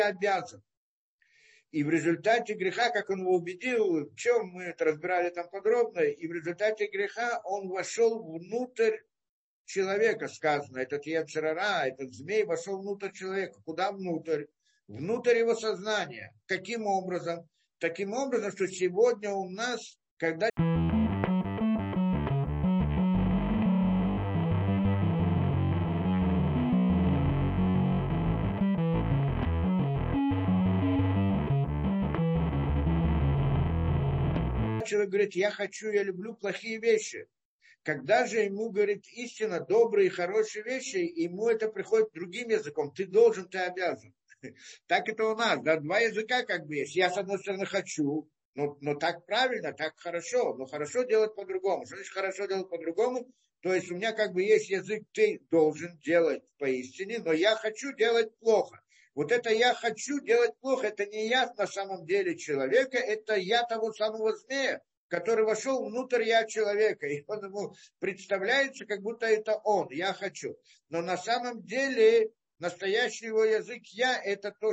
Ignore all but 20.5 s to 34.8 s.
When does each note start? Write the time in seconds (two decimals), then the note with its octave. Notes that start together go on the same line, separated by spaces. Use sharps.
20.59 E3
20.75 E2
20.93 A3
21.09 G2
21.27 F#3
21.44 G2
21.61 A3
21.78 G2
21.96 F#3
22.13 D2
22.30 C#3
22.47 D2
22.63 F#3
22.80 D2
22.97 F#3
23.15 G1
23.32 G2
23.49 A3
23.65 F#3
23.83 G1
23.99 G3
24.17 G2
24.35 E3
24.51 G2
24.68 G3
24.85 G2
25.02 E3
25.19 F#2
25.36 C#3
25.53 F#2
25.71 E3
25.88 F#2
26.05 F#3
26.21 E2
26.38 D3
26.55 B3
26.72 F#3
26.89 E2
27.07 C#3
27.24 F#1
27.41 F#2
27.58 F#3
27.75 C#3
27.92 F#1
28.10 E3
28.27 A1
28.43 G2
28.61 G3
28.78 E3
28.94 A1
29.11 C#3
29.28 E1
29.46 E2
29.63 F#3
29.79 C#3
29.96 E1
30.13 C#4
30.31 G2
30.48 F#3
30.65 G2
30.82 C#4
30.99 G2
31.16 G3
31.33 D2
31.50 C#3
31.67 D2
31.84 G3
32.02 D2
32.18 E3
32.35 D2
32.52 C#3
32.69 D2
32.86 E3
33.04 D2
33.21 C#3
33.37 E1
33.54 E2
33.71 E1
33.88 C#3
34.06 E1
34.23 E3
34.39 B1
34.58 A2